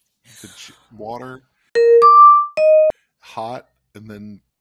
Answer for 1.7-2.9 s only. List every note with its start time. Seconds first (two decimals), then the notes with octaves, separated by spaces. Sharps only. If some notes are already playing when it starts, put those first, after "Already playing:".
1.75 A#4
2.02 D6
2.57 D#5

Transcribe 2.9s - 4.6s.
hot and then